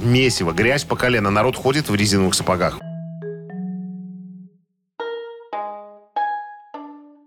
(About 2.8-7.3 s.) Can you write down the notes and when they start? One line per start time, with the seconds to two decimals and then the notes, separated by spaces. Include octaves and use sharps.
2.81 E3
3.22 G#4
3.50 F#3
5.00 A#4
5.53 G#3
6.16 G#5
6.74 D4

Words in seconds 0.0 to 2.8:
месиво, грязь по колено. Народ ходит в резиновых сапогах.